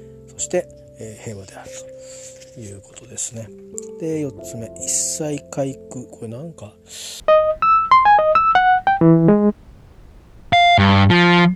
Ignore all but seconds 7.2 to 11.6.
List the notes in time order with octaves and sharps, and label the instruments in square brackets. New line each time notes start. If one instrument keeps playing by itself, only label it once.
[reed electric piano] D#5
E6
C6
G#5
D#5
E6
F#5
G5
E3
G#3
[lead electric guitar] F5
G2
F3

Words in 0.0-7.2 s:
そして、えー、平和であるということですね で4つ目一切回復これなんか